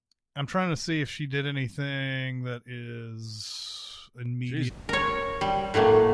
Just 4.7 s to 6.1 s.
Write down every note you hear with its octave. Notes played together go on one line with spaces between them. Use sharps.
A#4 C#5
G3
A2 F#3 A3 A#3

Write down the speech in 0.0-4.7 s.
I'm trying to see if she did anything that is immediately.